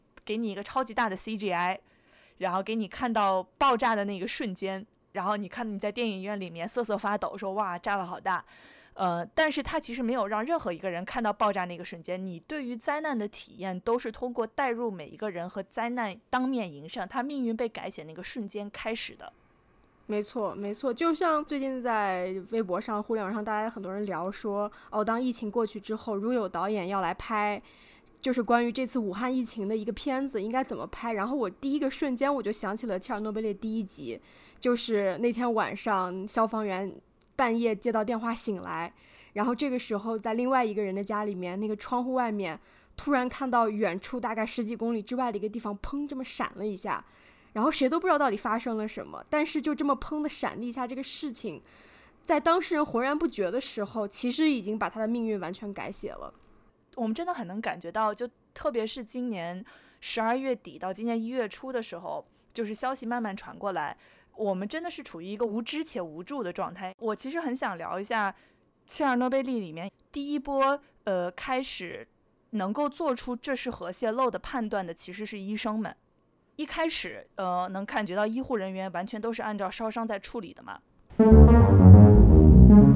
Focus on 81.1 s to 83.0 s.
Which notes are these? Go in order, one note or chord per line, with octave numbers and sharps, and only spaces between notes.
A3
D2
A#3
G2
F#2
G#2
A1
D#2
B1
G#3
C#3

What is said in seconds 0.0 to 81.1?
给你一个超级大的 CGI，然后给你看到爆炸的那个瞬间，然后你看你在电影院里面瑟瑟发抖，说哇炸了好大，呃，但是他其实没有让任何一个人看到爆炸那个瞬间。你对于灾难的体验都是通过带入每一个人和灾难当面迎上，他命运被改写那个瞬间开始的。没错，没错，就像最近在微博上、互联网上，大家很多人聊说，哦，当疫情过去之后，如有导演要来拍，就是关于这次武汉疫情的一个片子，应该怎么拍？然后我第一个瞬间我就想起了切尔诺贝利第一集，就是那天晚上消防员半夜接到电话醒来，然后这个时候在另外一个人的家里面，那个窗户外面突然看到远处大概十几公里之外的一个地方，砰，这么闪了一下。然后谁都不知道到底发生了什么，但是就这么砰的闪了一下，这个事情，在当事人浑然不觉的时候，其实已经把他的命运完全改写了。我们真的很能感觉到，就特别是今年十二月底到今年一月初的时候，就是消息慢慢传过来，我们真的是处于一个无知且无助的状态。我其实很想聊一下切尔诺贝利里面第一波，呃，开始能够做出这是核泄漏的判断的，其实是医生们。一开始，呃，能感觉到医护人员完全都是按照烧伤在处理的嘛。